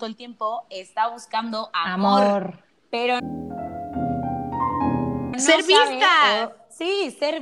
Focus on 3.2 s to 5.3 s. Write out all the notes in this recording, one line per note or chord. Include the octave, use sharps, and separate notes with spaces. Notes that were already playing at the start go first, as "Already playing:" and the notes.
Already playing: E2 E3 G#3 C#4 G5
F5
E5
F5
E2 C3 E3 G#3 C#4 F5
G5
A#5
C6
A#5
E2 C3 E3 G#3 C#4 G#5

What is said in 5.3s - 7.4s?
no ser vista. sí, ser